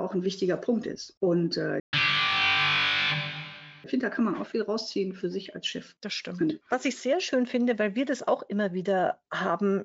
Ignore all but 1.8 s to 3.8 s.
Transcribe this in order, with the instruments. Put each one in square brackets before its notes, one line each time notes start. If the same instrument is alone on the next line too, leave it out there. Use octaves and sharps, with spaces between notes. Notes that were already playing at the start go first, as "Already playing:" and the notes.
[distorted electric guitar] D3 G4